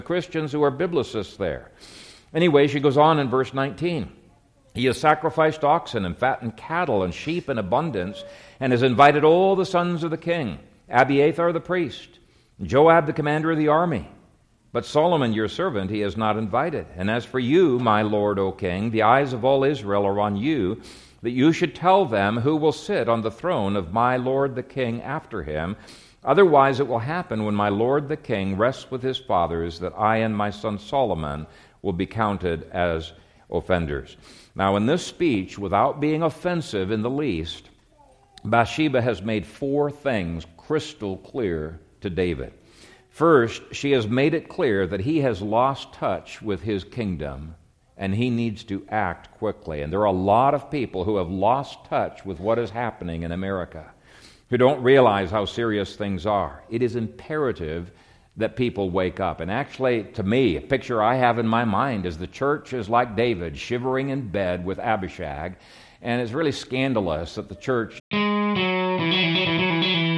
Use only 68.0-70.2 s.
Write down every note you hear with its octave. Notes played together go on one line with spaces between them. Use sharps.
G#3
F#3
E3
F#3
E3
F#3
E3
F#3
E3
F#3
E3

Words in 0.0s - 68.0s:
Christians who are biblicists there? Anyway, she goes on in verse 19. He has sacrificed oxen and fattened cattle and sheep in abundance, and has invited all the sons of the king, Abiathar the priest, Joab the commander of the army. But Solomon your servant he has not invited. And as for you, my lord, O king, the eyes of all Israel are on you, that you should tell them who will sit on the throne of my lord the king after him. Otherwise, it will happen when my lord the king rests with his fathers that I and my son Solomon will be counted as offenders. Now, in this speech, without being offensive in the least, Bathsheba has made four things crystal clear to David. First, she has made it clear that he has lost touch with his kingdom and he needs to act quickly. And there are a lot of people who have lost touch with what is happening in America, who don't realize how serious things are. It is imperative that people wake up. And actually, to me, a picture I have in my mind is the church is like David, shivering in bed with Abishag. And it's really scandalous that the church